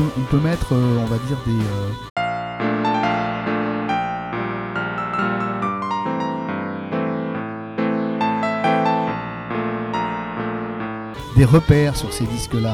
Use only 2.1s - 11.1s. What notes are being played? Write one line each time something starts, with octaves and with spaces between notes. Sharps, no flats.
A#1 F5
A#2 A3 D4
A5
G5
A#1 F5
A#2 A3 D4
A#1 G5
A#2 G3
A#1 F6
E6
E6
A#2 G3 F6
E6
G2 D6
C6
A#5
E3 A3 C4
A#5
G2
E3 A3 C4
A2
E3 A3 C4
A2 A5
E5
E3 A3 C4 G5
A5
A#1
A#2 A3
A#1 A#5
A#2 A3
A2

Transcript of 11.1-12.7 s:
des repères sur ces disques-là.